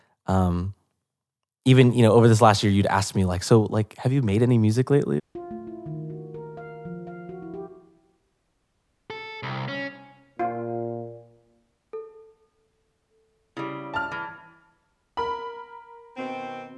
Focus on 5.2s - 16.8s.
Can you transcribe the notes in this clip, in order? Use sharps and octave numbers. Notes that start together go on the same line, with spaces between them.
F4
A3
E4
D#3
F#4
A#4
F5
F3
F5
F#4
E4
G4
A4
C2
C#4
A#2 F4
A4
C#3 G3 E4
A5 F6
E3
A#4 B5
B2 D#3 C4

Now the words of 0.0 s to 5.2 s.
um even, you know, over this last year you'd ask me like, so like have you made any music lately?